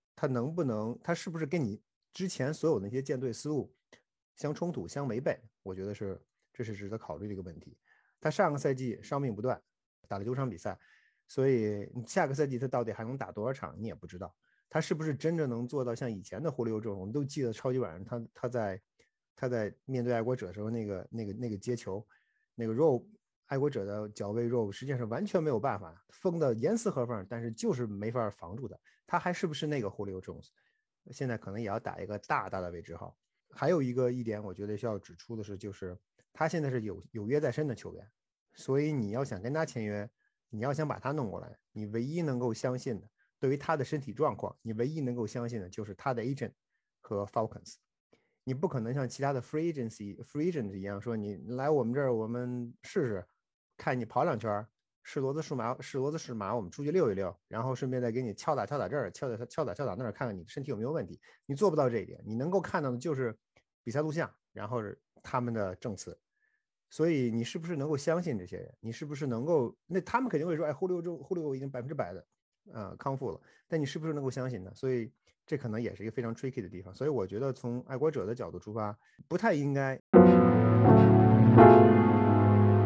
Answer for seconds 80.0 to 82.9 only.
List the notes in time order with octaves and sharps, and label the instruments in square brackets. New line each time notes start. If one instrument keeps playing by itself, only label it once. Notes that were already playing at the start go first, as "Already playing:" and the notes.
[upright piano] F#2 F3 B3 F4 [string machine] A2
[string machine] A2
[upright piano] D2 C#3 F#3 A3 [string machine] A2
[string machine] B2
[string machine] G#2 [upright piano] B2 A3 F4 G#4